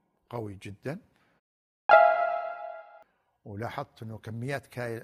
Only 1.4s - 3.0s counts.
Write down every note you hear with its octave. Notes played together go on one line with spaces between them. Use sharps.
E5 F5 G#5